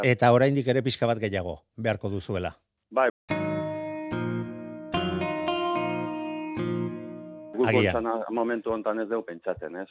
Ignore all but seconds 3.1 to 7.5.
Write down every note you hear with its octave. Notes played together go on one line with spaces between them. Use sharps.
G#2 D#3 F#3 D#4
A#2 F3
F2 D#3 F#3 F4
D#4
F4
A#2 F3 D#4
A#2 F3